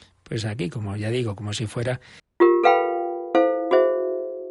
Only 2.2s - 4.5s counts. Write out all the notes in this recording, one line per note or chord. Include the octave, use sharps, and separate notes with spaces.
F4 G4 A#4
A4 B4 F5 G5 B5
E4 A4 C5 F5
F#4 G#4 C5 E5